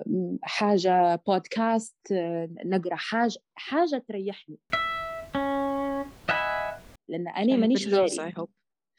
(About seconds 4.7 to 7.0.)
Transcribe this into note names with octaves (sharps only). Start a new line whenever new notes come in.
E5
C#4
D#5 E5 F#5 G#5 B5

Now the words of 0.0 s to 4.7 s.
حاجة بودكاست نقرأ حاجة حاجة تريحني.